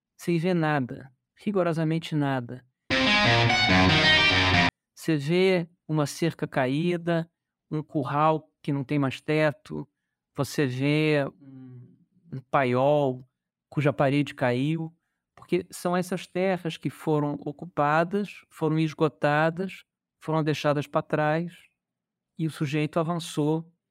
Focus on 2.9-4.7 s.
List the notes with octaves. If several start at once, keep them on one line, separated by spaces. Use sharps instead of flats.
C3
G#3
A#2
F#5
F#2
D#3
D#4
G4
F#2
F2